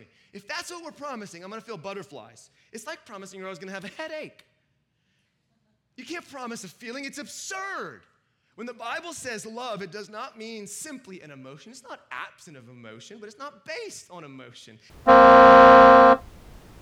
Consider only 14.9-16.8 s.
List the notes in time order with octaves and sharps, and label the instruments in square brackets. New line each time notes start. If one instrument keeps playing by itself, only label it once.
[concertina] A#3 C4